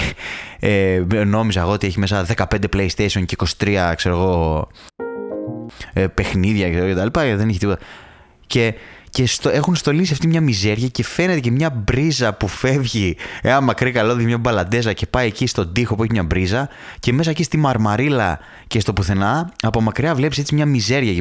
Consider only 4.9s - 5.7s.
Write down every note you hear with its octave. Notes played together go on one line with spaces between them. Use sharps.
C4 A#4
G#3
D#4 C5
A#2